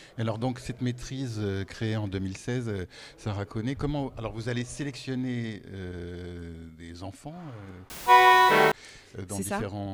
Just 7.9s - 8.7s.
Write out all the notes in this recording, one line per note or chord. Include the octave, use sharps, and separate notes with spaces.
F#4 B4 B5
D#3 G3 A3